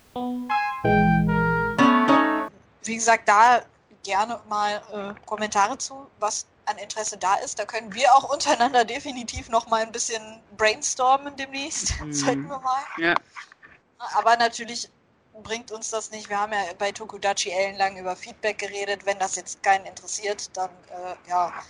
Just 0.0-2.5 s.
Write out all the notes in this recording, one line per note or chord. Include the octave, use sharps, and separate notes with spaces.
B3
G#5 C6 E6
A#1 E3 G#3 G5
A#4
A3 B3 C#4
C#4 D#4 C#5 F#6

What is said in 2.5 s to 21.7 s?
wie gesagt, da gerne mal äh, Kommentare zu, was an Interesse da ist. Da können wir auch untereinander definitiv noch mal ein bisschen brainstormen demnächst, Mhm. sollten wir mal. Ja, Aber natürlich bringt uns das nicht. Wir haben ja bei Tokudachi ellenlang über Feedback geredet. Wenn das jetzt keinen interessiert, dann äh, ja,